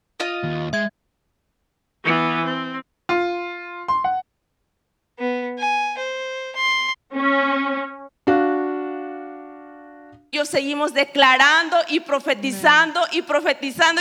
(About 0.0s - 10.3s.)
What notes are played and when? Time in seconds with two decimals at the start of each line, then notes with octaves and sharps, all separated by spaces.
0.20 F4 D#5
0.43 D#2
0.73 G#3 E5 G#6
2.04 E3 B3
2.45 C4
3.09 F4
3.88 C6
4.04 F#5
5.19 B3
5.59 G#5
5.98 C5
6.56 C6
7.15 C#4
8.27 D4 F#4 F5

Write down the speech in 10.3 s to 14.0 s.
yo seguimos declarando y profetizando y profetizando